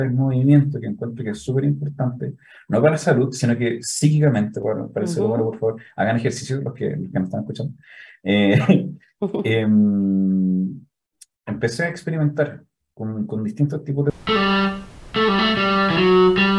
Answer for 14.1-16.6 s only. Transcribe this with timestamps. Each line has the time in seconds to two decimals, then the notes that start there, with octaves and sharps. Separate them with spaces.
14.29 A3
14.36 G3
15.16 A3
15.28 G3
15.39 A3
15.57 G3
15.90 E3
15.97 F#3
16.38 G3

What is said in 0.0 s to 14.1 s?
en movimiento, que encuentro que es súper importante, no para la salud, sino que psíquicamente, bueno, para el ser humano, por favor, hagan ejercicio los que, los que me están escuchando. Eh, eh, empecé a experimentar con, con, distintos tipos de